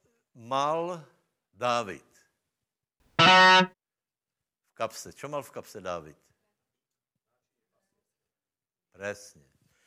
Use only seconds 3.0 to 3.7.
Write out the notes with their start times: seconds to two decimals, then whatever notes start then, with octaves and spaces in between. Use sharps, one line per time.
3.19 E3
3.27 F#3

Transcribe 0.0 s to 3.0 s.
mal Dávid?